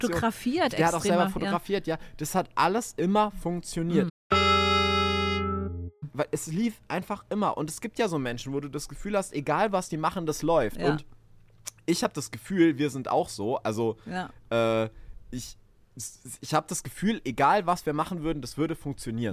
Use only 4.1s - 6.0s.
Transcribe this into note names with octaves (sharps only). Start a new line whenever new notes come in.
F2 G3 G#4 E6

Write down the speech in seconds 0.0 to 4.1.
fotografiert Der hat auch selber ja. fotografiert, ja. Das hat alles immer funktioniert.